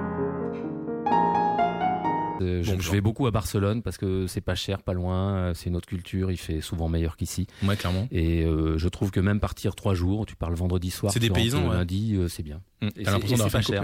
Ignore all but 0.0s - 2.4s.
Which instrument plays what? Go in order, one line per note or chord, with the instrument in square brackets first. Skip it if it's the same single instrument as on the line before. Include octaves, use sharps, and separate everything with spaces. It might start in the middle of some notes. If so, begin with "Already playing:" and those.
Already playing: [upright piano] F1 F2 C#3 G#3
C#3
A#3
D#3
A#3
G#5
A#1 A#5
A#1 G#5
A#1 F5
G#2 F#5
D#3 A#5